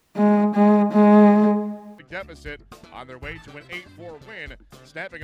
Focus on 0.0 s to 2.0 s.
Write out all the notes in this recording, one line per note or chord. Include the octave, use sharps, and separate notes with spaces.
G#3
G#3
G#3